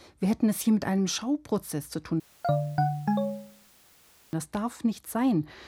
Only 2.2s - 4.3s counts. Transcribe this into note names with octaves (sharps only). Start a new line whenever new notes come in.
F5
D3 D5
D3 F#5
G#3 G#5
C#5